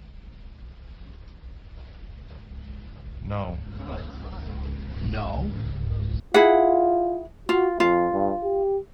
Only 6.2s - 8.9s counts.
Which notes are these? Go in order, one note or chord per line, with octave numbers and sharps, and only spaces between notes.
E4 F4 G#4 F#5
F4 F#4
F2 F4
G2
G4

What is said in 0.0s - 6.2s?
No. No.